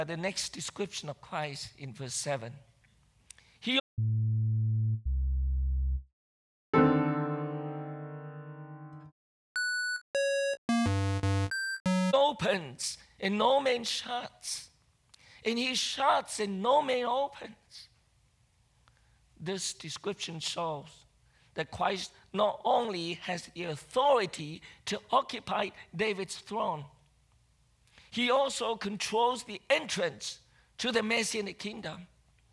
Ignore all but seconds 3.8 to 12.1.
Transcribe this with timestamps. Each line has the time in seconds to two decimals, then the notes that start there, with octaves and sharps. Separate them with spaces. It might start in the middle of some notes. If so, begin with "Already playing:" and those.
3.98 A2
5.05 C2
6.74 D3 D#3 C4 A4
9.56 F#6
10.15 C#5
10.69 A#3
10.86 G2
11.24 G2
11.51 G6
11.86 F#3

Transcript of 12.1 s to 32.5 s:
opens and no man shuts, and he shuts and no man opens. This description shows that Christ not only has the authority to occupy David's throne, he also controls the entrance to the Messianic kingdom